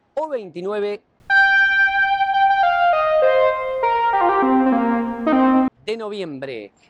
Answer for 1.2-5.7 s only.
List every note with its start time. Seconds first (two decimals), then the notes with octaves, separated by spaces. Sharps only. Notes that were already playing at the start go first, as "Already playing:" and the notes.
1.30 G5
2.33 G5
2.50 G5
2.63 F5
2.93 D#5
3.22 C5
3.83 A#4
4.13 G4
4.21 F4
4.29 G4
4.42 C4
4.66 C4
4.72 A#3
5.26 D#4
5.32 C4